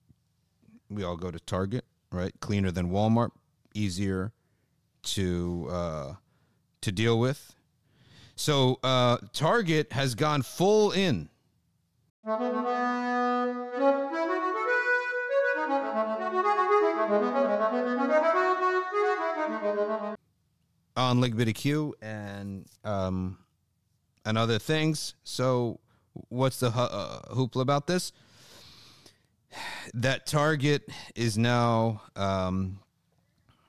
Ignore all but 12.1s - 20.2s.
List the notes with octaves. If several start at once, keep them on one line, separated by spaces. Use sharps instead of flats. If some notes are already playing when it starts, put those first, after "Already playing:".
A3
B3
A3
B3
B3
C#4
E4
F#4
F#4
A4
B4
C#5
B4
D#4
C#4
A3
A3
A3
F#4
F#4
G#4
F#4
G#4
E4
A3
G#3
B3
C#4
A3
G#3
A3
B3
B3
C#4
D#4
E4
F#4
F#4
G#4
F#4
E4
D#4
A3
G#3
G#3
A3
G#3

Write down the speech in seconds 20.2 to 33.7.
on LGBTQ and um, and other things. So what's the uh, hoopla about this? That Target is now um,